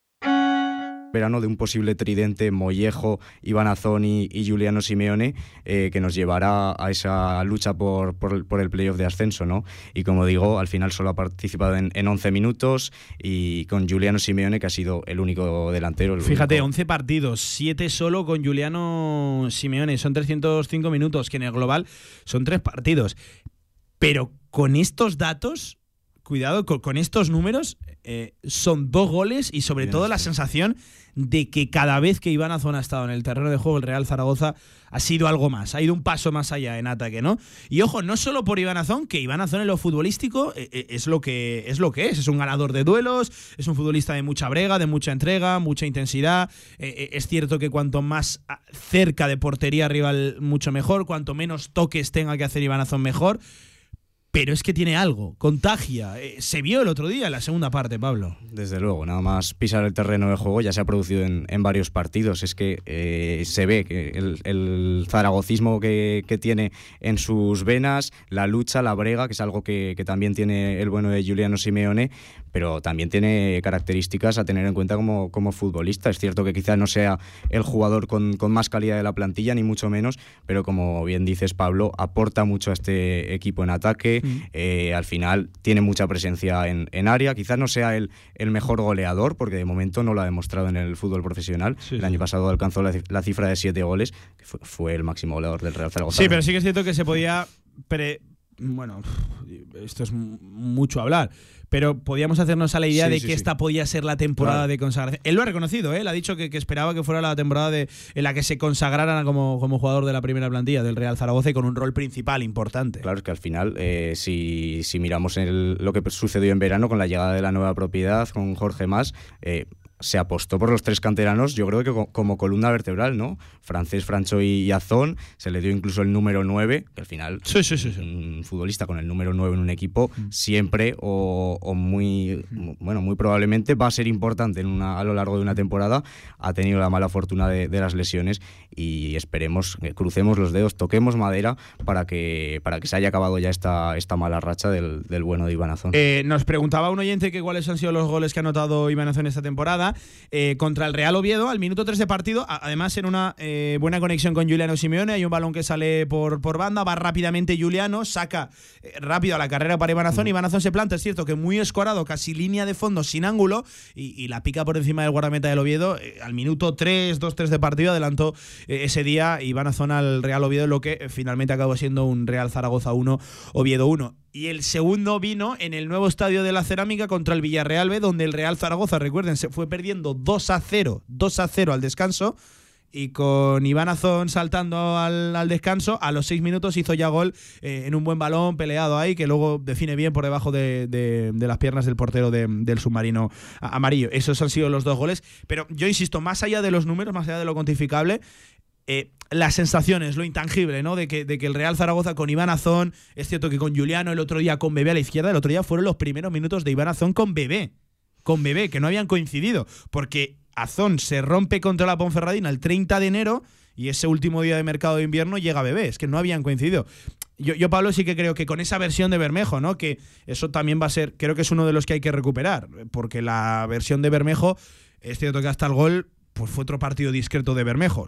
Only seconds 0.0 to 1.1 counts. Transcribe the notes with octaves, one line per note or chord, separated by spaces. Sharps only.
C#4 F#5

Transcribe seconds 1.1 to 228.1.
verano de un posible tridente Mollejo, Iván Azoni y Juliano Simeone eh, que nos llevará a esa lucha por, por, el playoff de ascenso, ¿no? Y como digo, al final solo ha participado en, en 11 minutos y con Juliano Simeone que ha sido el único delantero. Fíjate, 11 partidos, 7 solo con Juliano Simeone, son 305 minutos, que en el global son 3 partidos. Pero con estos datos cuidado con, estos números, eh, son dos goles y sobre todo la sensación de que cada vez que Iván Azón ha estado en el terreno de juego, el Real Zaragoza ha sido algo más, ha ido un paso más allá en ataque, ¿no? Y ojo, no solo por Iván Azón, que Iván Azón en lo futbolístico eh, eh, es, lo que, es lo que es, es un ganador de duelos, es un futbolista de mucha brega, de mucha entrega, mucha intensidad. es cierto que cuanto más cerca de portería rival, mucho mejor, cuanto menos toques tenga que hacer Iván Azón, mejor pero es que tiene algo, contagia. Eh, se vio el otro día en la segunda parte, Pablo. Desde luego, nada más pisar el terreno de juego ya se ha producido en, varios partidos. Es que eh, se ve que el, zaragocismo que, tiene en sus venas, la lucha, la brega, que es algo que, también tiene el bueno de Juliano Simeone, pero también tiene características a tener en cuenta como, como futbolista. Es cierto que quizás no sea el jugador con, más calidad de la plantilla, ni mucho menos, pero como bien dices, Pablo, aporta mucho a este equipo en ataque eh, al final tiene mucha presencia en, área. Quizás no sea el, el, mejor goleador, porque de momento no lo ha demostrado en el fútbol profesional. el año pasado alcanzó la, cifra de siete goles, que fue, el máximo goleador del Real Zaragoza. Sí, pero sí que es cierto que se podía bueno, esto es mucho hablar, pero podíamos hacernos a la idea de que esta podía ser la temporada de consagración. Él lo ha reconocido, ¿eh? él ha dicho que, esperaba que fuera la temporada de, en la que se consagraran como, como jugador de la primera plantilla del Real Zaragoza y con un rol principal importante. Claro, es que al final, eh, si, si, miramos lo que sucedió en verano con la llegada de la nueva propiedad, con Jorge Más, eh, se apostó por los tres canteranos, yo creo que como, columna vertebral, ¿no? Francés, Francho y, Azón, se le dio incluso el número 9, que al final sí, sí, sí, un futbolista con el número 9 en un equipo mm. siempre o, muy, bueno, muy probablemente va a ser importante en una, a lo largo de una temporada. Ha tenido la mala fortuna de, las lesiones y esperemos, que crucemos los dedos, toquemos madera para que, para que se haya acabado ya esta, esta mala racha del, bueno de Iván Azón. Eh, nos preguntaba un oyente que cuáles han sido los goles que ha anotado Iván Azón esta temporada. Eh, contra el Real Oviedo al minuto 3 de partido, además en una eh, buena conexión con Juliano Simeone, hay un balón que sale por, por banda, va rápidamente Juliano, saca eh, rápido a la carrera para Ivanazón, Ivanazón se planta, es cierto que muy escorado, casi línea de fondo, sin ángulo, y, la pica por encima del guardameta del Oviedo, al minuto 3, 2-3 de partido, adelantó ese día Ivanazón al Real Oviedo, lo que finalmente acabó siendo un Real Zaragoza 1, Oviedo 1 y el segundo vino en el nuevo estadio de la Cerámica contra el Villarreal B, donde el Real Zaragoza, recuerden, se fue perdiendo 2 a 0, 2 a 0 al descanso. Y con Iván Azón saltando al, descanso, a los 6 minutos hizo ya gol eh, en un buen balón peleado ahí, que luego define bien por debajo de, las piernas del portero del submarino amarillo. Esos han sido los dos goles. Pero yo insisto, más allá de los números, más allá de lo cuantificable, eh, las sensaciones, lo intangible, ¿no? De que, de que el Real Zaragoza con Iván Azón, es cierto que con Juliano el otro día con Bebé a la izquierda, el otro día fueron los primeros minutos de Iván Azón con Bebé, con Bebé, que no habían coincidido, porque Azón se rompe contra la Ponferradina el 30 de enero y ese último día de mercado de invierno llega Bebé, es que no habían coincidido. Yo, yo, Pablo, sí que creo que con esa versión de Bermejo, ¿no? Que eso también va a ser, creo que es uno de los que hay que recuperar, porque la versión de Bermejo, es cierto que hasta el gol, pues fue otro partido discreto de Bermejo.